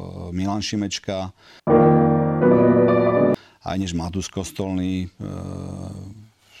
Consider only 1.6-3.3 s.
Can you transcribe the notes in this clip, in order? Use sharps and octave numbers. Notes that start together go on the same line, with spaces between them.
F2 D#3 A#3 D5
A#2 F#3 B3 B4
D5
D#5
D5
B4
D5
D5
D3 G#3 B3 D#5